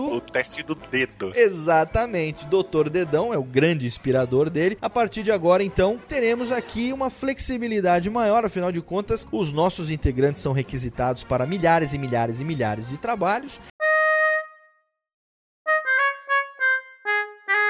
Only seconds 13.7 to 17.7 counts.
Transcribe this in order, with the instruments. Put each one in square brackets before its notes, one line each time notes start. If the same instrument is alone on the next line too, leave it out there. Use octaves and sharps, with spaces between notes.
[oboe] D#5
D#5
C5
C#5
C#5
C5
G#4
G4
G#4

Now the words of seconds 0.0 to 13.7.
O teste do dedo. Exatamente, Doutor Dedão é o grande inspirador dele. A partir de agora, então, teremos aqui uma flexibilidade maior, afinal de contas, os nossos integrantes são requisitados para milhares e milhares e milhares de trabalhos.